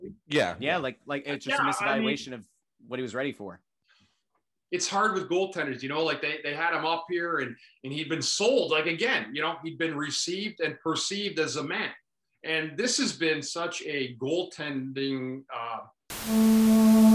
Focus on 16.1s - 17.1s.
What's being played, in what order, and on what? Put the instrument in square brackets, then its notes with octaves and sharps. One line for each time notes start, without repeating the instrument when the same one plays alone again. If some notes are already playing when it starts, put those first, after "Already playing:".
[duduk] A3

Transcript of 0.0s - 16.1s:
Yeah, yeah, yeah like like it's just yeah, a misevaluation I mean, of what he was ready for. It's hard with goaltenders, you know, like they, they had him up here and and he'd been sold. Like again, you know, he'd been received and perceived as a man. And this has been such a goaltending uh,